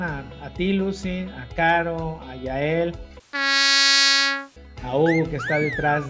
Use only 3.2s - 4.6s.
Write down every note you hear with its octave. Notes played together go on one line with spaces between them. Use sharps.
C#4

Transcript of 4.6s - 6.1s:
a Hugo que está detrás